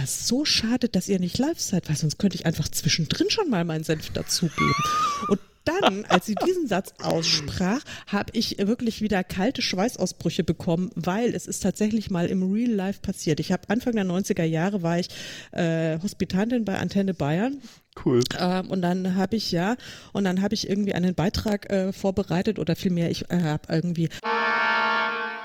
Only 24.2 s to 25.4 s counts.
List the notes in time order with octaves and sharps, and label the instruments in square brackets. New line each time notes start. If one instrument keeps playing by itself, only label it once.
[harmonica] A3 A#3